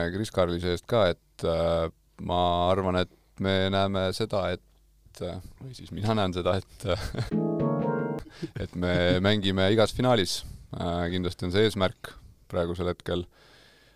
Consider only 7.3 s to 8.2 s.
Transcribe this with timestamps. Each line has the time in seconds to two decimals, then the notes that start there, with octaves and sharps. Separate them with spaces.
7.31 E3 G#3 A3 D4 G#4
7.60 D3 A#3 C4 A4 A#4 C#5
7.79 D#3 G#3 A#4 C5
7.99 C4